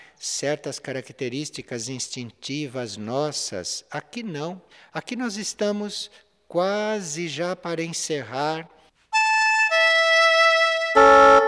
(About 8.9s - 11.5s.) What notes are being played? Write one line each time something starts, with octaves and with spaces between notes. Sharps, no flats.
A5
E5
C#4 A4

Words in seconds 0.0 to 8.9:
certas características instintivas nossas. Aqui não. Aqui nós estamos quase já para encerrar